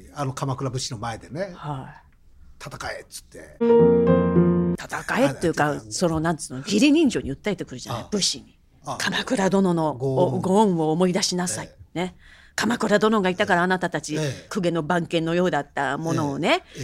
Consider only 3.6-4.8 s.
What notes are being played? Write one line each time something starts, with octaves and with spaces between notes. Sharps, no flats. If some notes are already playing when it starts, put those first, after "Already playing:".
Already playing: A#3
A#4
F2
F2 C5
F3